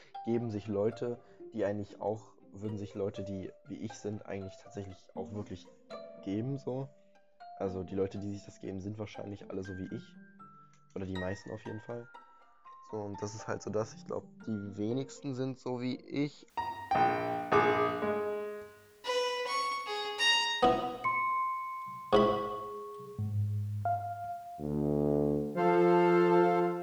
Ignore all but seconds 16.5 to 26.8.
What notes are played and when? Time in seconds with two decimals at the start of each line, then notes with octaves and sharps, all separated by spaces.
16.57 A#5
16.91 A#1 G5
17.52 A#1 G#4 D6
18.02 G#3
19.05 B4
19.47 C#6
19.86 G#4
20.19 A#5
20.63 B3 E4
21.04 C6 C#7
22.13 G#2 E4 G#4 B5 C#6
23.19 G#2
23.85 F5
24.60 D2
25.57 F3 A4 C5 F5